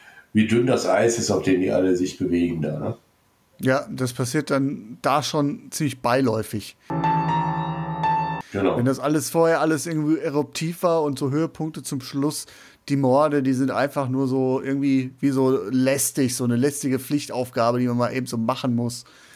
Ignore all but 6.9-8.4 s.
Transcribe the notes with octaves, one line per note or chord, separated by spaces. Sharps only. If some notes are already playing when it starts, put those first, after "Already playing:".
Already playing: D#2 C#3 E3 A5
A5
A#5
A5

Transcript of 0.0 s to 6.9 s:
wie dünn das Eis ist, auf dem die alle sich bewegen da. Ne? Ja, das passiert dann da schon ziemlich beiläufig.